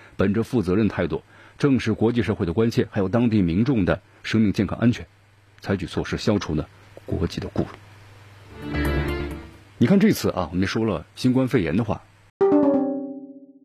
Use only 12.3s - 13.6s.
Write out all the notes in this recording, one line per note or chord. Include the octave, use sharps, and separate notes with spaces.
G4
D4
C#4
C4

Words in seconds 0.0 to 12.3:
本着负责任态度，正视国际社会的关切，还有当地民众的生命健康安全，采取措施消除呢。”国际的顾虑，你看这次啊，我们说了新冠肺炎的话，